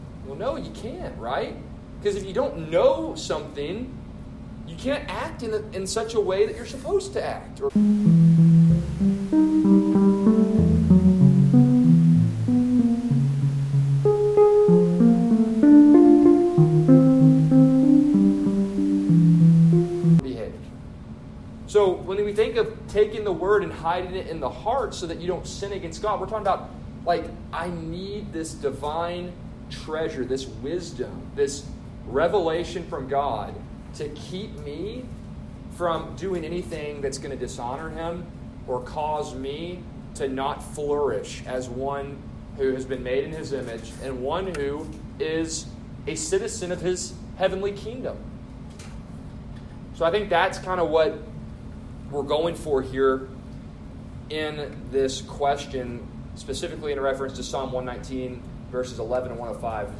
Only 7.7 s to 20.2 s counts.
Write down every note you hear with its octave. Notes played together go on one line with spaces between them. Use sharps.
G#3
E3
E3
C#2
G3
D#4
G3
G3
A3
E2
F#3
C#3
B3
E3
A2
B3
A#3
C#3
C#3
C#3
G#4
G#4
F3
A#3
A3
D4
F4
F4
D#3
C4
D#3
C4
D4
G3
G3
D4
E3
E3
F4
E3